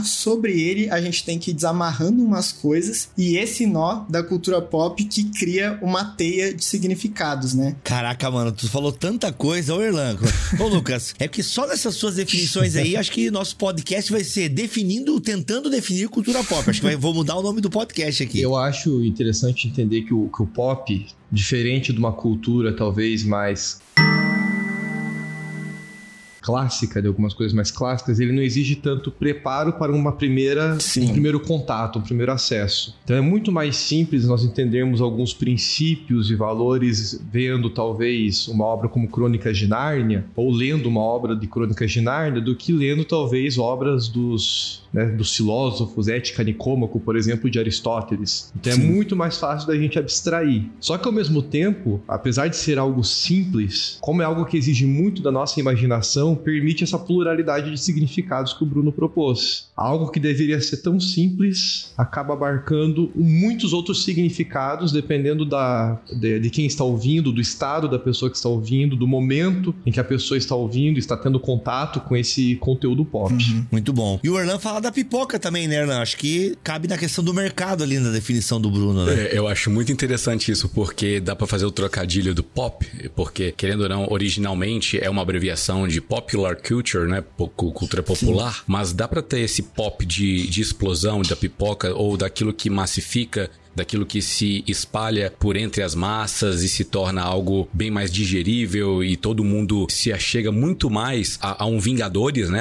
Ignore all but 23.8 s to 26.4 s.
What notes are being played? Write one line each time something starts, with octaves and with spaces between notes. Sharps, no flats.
D#3 G3 A3 B6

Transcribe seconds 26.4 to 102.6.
clássica, de algumas coisas mais clássicas, ele não exige tanto preparo para uma primeira, Sim. um primeiro contato, um primeiro acesso. Então é muito mais simples nós entendermos alguns princípios e valores vendo talvez uma obra como Crônicas de Nárnia, ou lendo uma obra de Crônicas de Nárnia, do que lendo talvez obras dos, né, dos filósofos, Ética Nicômaco, por exemplo, de Aristóteles. Então é Sim. muito mais fácil da gente abstrair. Só que ao mesmo tempo, apesar de ser algo simples, como é algo que exige muito da nossa imaginação, permite essa pluralidade de significados que o Bruno propôs. Algo que deveria ser tão simples acaba abarcando muitos outros significados, dependendo da, de, de quem está ouvindo, do estado da pessoa que está ouvindo, do momento em que a pessoa está ouvindo, está tendo contato com esse conteúdo pop. Muito bom. E o Erlan fala da pipoca também, né, Erlan? Acho que cabe na questão do mercado ali na definição do Bruno, né? É, eu acho muito interessante isso, porque dá pra fazer o trocadilho do pop, porque, querendo ou não, originalmente é uma abreviação de popular culture, né? Cultura popular, mas dá pra ter esse pop de, de explosão da pipoca ou daquilo que massifica daquilo que se espalha por entre as massas e se torna algo bem mais digerível e todo mundo se achega muito mais a, a um Vingadores, né?